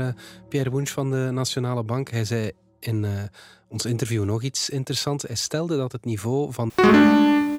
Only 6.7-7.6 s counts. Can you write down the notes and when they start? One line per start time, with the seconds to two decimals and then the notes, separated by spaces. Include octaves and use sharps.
6.78 F#4
6.84 G#3
6.89 A3
6.94 D4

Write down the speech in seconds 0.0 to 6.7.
uh, Pierre Wunsch van de Nationale Bank. Hij zei in uh, ons interview nog iets interessants. Hij stelde dat het niveau van